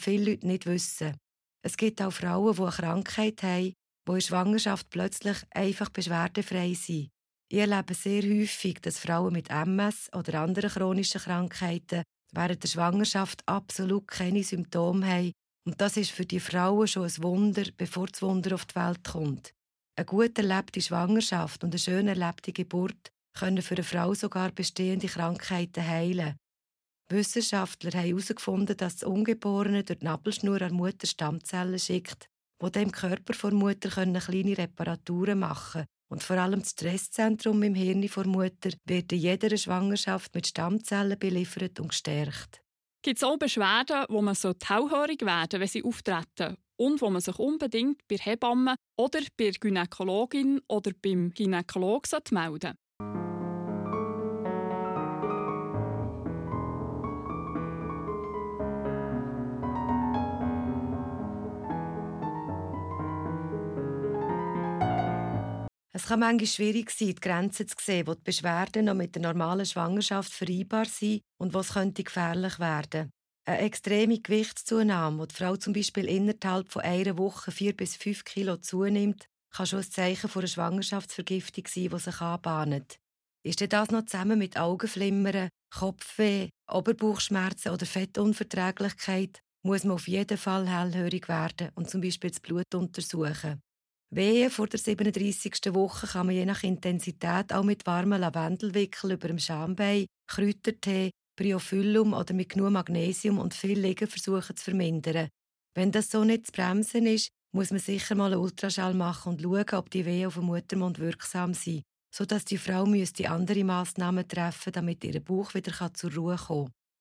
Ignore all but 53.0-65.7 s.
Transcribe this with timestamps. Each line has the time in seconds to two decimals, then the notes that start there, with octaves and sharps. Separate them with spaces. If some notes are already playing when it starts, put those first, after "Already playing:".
Already playing: G#2 D6
53.15 F3
53.41 F3
53.67 G#2
53.86 D6
53.93 A3 C#6
54.19 A3
54.45 F#3
54.70 F#3
54.85 E6
54.96 D#3 D#6
55.22 G#3 D6
55.30 D#6
55.38 D6
55.48 D#3 C#6
55.74 A1
56.00 E1
56.26 E3
56.47 B5
56.52 E1 C6
56.78 D2
57.04 D2 C#6
57.26 C#6
57.29 E3 D6
57.47 C#6
57.55 E3 D6
57.81 D2 D6
57.89 C#6
57.98 D6
58.07 G#3 C6
58.24 C6
58.33 G#3 B5
58.60 C#2
58.85 C#3
59.12 B2
59.37 B2
59.62 E2 B5
59.75 A#5
59.89 E2 A#5
60.02 A5
60.14 F#1 G#5
60.41 E2
60.67 C3
60.92 E2
61.18 G#2
61.44 G#3
61.64 A5
61.70 E3 G#5
61.96 G#3
62.22 D#3 A5
62.35 A#5
62.48 F#2 A5
62.73 F#2 B5
62.91 C6
62.99 D#3
63.08 B5
63.26 E3
63.52 G#3
63.77 C#3
64.03 G#3
64.14 G#5
64.21 A5
64.29 F3 A#5
64.39 B5
64.47 A#5
64.55 F3
64.64 G#5
64.81 A#1 F#5
64.90 F5
64.98 F#5
65.07 F3
65.33 A1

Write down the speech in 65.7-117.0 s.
es kann manchmal schwierig sein, die Grenzen zu sehen, wo die Beschwerden noch mit der normalen Schwangerschaft vereinbar sind und was könnte gefährlich werden. Eine extreme Gewichtszunahme, wo die Frau zum Beispiel innerhalb von einer Woche vier bis fünf Kilo zunimmt, kann schon ein Zeichen von einer Schwangerschaftsvergiftung sein, die sich anbahnt. Ist das noch zusammen mit Augenflimmern, Kopfweh, Oberbauchschmerzen oder Fettunverträglichkeit, muss man auf jeden Fall hellhörig werden und zum Beispiel das Blut untersuchen. Wehe vor der 37. Woche kann man je nach Intensität auch mit warmen Lavendelwickel über dem Schambein, Kräutertee, Briophyllum oder mit genug Magnesium und viel Liegen versuchen zu vermindern. Wenn das so nicht zu bremsen ist, muss man sicher mal einen Ultraschall machen und schauen, ob die Wehen auf dem Muttermund wirksam sind, sodass die Frau müsste andere Massnahmen treffen, damit ihr Bauch wieder zur Ruhe kommen kann.